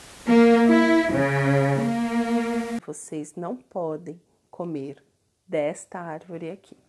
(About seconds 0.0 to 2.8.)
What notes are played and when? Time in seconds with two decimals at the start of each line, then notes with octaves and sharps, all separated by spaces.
0.27 A#3
0.69 E4
1.13 C#3
1.82 A#3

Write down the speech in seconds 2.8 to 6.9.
Vocês não podem comer desta árvore aqui.